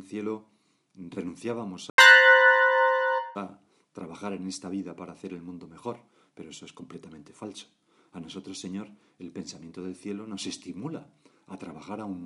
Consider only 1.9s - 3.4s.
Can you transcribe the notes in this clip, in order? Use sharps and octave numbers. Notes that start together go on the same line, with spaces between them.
C5 A#5 B5 F#6 A6